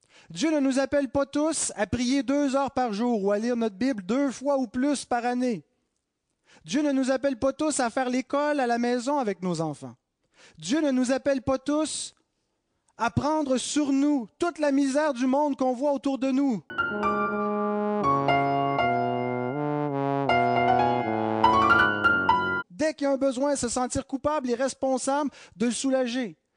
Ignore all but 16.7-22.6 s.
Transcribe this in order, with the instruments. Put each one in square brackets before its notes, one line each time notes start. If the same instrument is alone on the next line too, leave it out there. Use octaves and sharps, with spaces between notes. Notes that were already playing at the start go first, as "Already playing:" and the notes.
Already playing: [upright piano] F#6
F6
[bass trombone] G#3
[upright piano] D6
[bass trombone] G#3
[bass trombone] C#3 [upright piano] C#6
[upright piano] F5
[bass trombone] B2 [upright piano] F5
[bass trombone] D3
C#3
[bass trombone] B2 [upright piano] F5
[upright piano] F5
F#5
G#5
[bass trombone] A2
[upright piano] B5
C#6
D6
F6
[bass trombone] G#2 [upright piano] F#6
[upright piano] F6
[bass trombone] F#2
[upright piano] B5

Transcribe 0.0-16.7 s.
Dieu ne nous appelle pas tous à prier deux heures par jour ou à lire notre Bible deux fois ou plus par année. Dieu ne nous appelle pas tous à faire l'école à la maison avec nos enfants. Dieu ne nous appelle pas tous à prendre sur nous toute la misère du monde qu'on voit autour de nous.